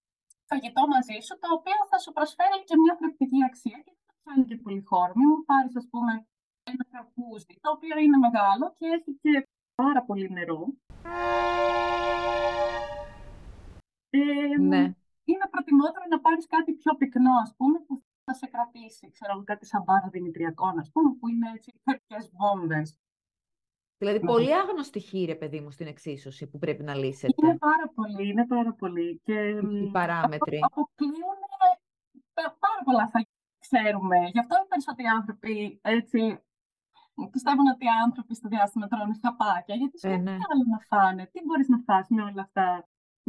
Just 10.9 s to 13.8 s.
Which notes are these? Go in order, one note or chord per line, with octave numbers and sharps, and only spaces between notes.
F4 D5 G#5 A#5